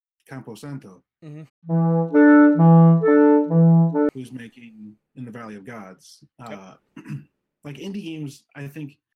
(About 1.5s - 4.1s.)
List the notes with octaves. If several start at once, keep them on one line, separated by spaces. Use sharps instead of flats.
E3
D4 A4
E3
D4 A4
E3
D4 A4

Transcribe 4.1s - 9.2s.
who's making In the Valley of Gods. Yep. Uh, like indie games, I think,